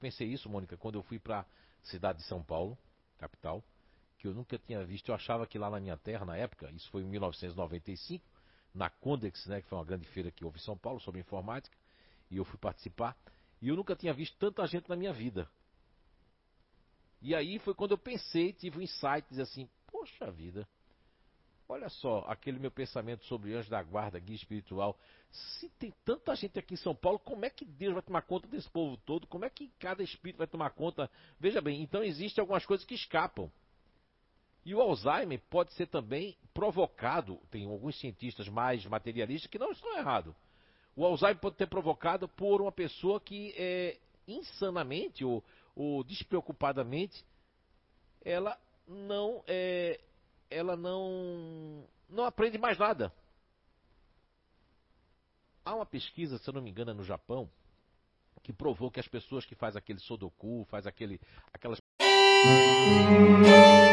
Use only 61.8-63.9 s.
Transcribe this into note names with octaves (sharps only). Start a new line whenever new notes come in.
G4 B5
C3
G2 G#3 G#4
A4 D5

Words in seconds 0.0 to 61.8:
pensei isso, Mônica, quando eu fui para a cidade de São Paulo, capital, que eu nunca tinha visto. Eu achava que lá na minha terra, na época, isso foi em 1995, na Condex, né, que foi uma grande feira que houve em São Paulo sobre informática, e eu fui participar, e eu nunca tinha visto tanta gente na minha vida. E aí foi quando eu pensei, tive um insight, dizer assim, poxa vida, Olha só, aquele meu pensamento sobre anjo da guarda, guia espiritual. Se tem tanta gente aqui em São Paulo, como é que Deus vai tomar conta desse povo todo? Como é que cada espírito vai tomar conta? Veja bem, então existem algumas coisas que escapam. E o Alzheimer pode ser também provocado, tem alguns cientistas mais materialistas que não estão errados. O Alzheimer pode ter provocado por uma pessoa que é insanamente ou, ou despreocupadamente ela não é, ela não, não aprende mais nada. Há uma pesquisa, se eu não me engano, é no Japão, que provou que as pessoas que fazem aquele sodoku, faz aquele, aquelas